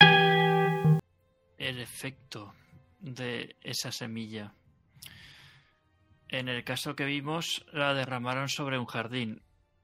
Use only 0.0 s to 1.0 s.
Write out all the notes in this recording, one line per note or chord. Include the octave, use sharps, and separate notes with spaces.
E3 G4 G#5
D#3